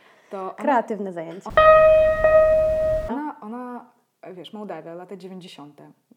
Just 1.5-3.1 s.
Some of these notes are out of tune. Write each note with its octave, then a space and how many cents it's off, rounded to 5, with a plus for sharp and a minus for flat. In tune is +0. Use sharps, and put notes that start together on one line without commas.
D#5 +15
D#5 +15